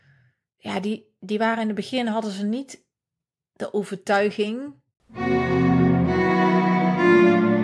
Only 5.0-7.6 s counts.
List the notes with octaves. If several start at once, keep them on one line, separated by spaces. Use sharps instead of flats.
E2 C3 F3 A#3 F#4
D#3 F#3 B3 E4 F#4
A#2 F#3 A3 D4 F4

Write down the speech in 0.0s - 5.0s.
Ja, die, die waren in het begin, hadden ze niet de overtuiging